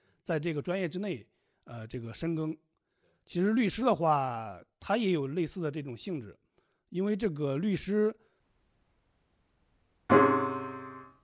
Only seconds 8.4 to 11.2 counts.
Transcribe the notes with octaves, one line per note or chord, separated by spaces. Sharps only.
G#2 C3 C#4 G#4